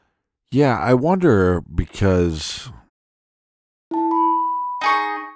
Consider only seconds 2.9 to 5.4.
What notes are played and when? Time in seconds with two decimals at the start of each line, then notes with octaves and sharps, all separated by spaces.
3.91 E4 A5
4.11 B5
4.81 D#4 G#4 C#6 A#6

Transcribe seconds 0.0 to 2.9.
Yeah, I wonder because,